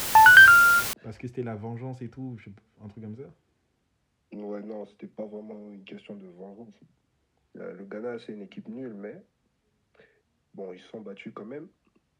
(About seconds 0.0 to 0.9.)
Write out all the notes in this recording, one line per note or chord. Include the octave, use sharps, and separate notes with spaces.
A5
F#6
G6
F6